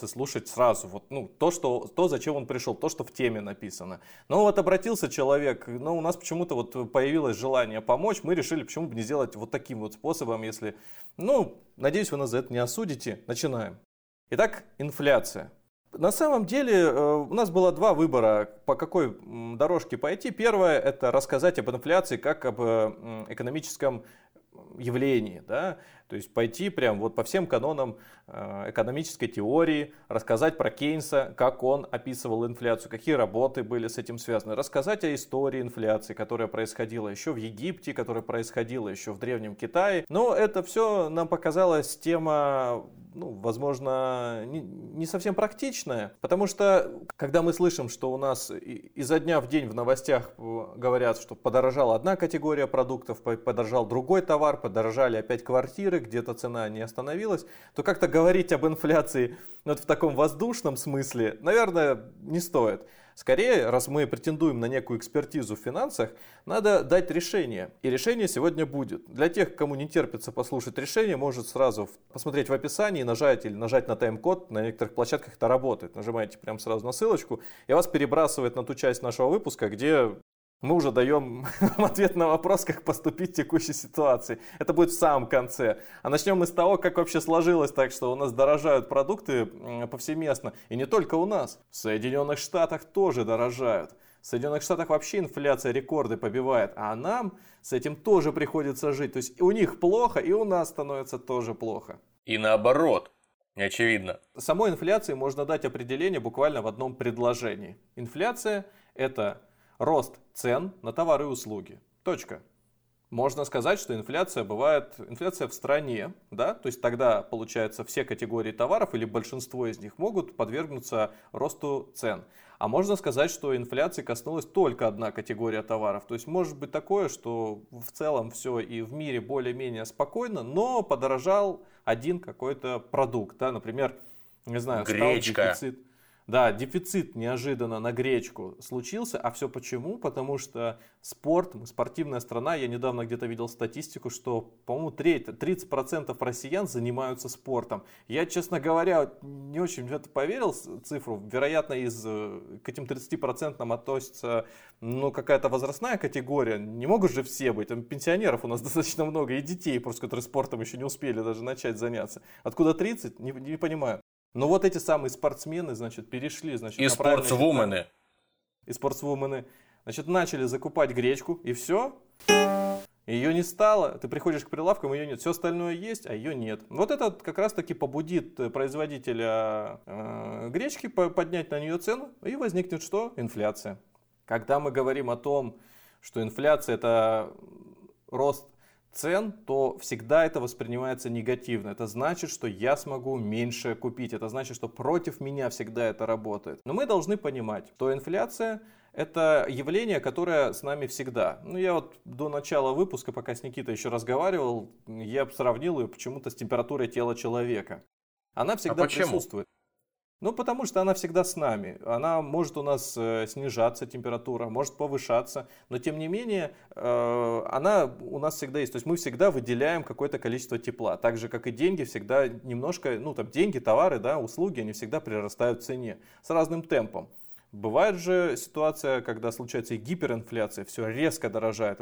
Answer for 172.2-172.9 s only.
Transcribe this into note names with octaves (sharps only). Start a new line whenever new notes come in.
G3 D4 G4 G#4 D5